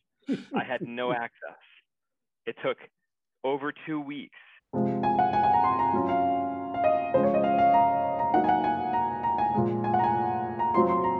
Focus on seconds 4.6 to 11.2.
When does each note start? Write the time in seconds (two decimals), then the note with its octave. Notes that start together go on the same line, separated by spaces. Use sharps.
4.73 C3 F3 G#3
5.03 G#5
5.19 F#5
5.33 G#5
5.43 G#5
5.53 A#5
5.64 C6
5.79 A#5
5.93 F#3 C#4 F4
6.09 F5
6.74 F5
6.84 D#5
7.14 C#3 F3 G#3 C5
7.23 C#5
7.34 D#5
7.44 F5
7.58 F5
7.74 A#5
8.19 A#5
8.34 F#3 A#3 D#4 F#5
8.44 G#5
8.49 F#5
8.64 G#5
8.93 A#5
9.23 A#5
9.38 G#5
9.54 A#2 F3 G#3
9.84 G#5
9.94 F#5
9.99 A#5
10.04 G#5
10.59 A#5
10.74 F#3 C4 F4 C6
10.89 C6
11.04 A#5